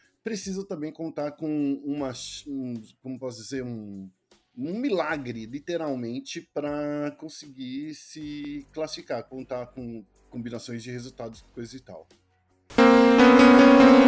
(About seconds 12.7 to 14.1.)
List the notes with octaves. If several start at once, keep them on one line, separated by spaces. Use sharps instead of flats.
A#3 C4
B3 C#4
B3 C#4
B3 C#4
A#3 C4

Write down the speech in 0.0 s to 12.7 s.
precisam também contar com uma, um, como posso dizer, um, um milagre, literalmente, para conseguir se classificar, contar com combinações de resultados, coisa e tal.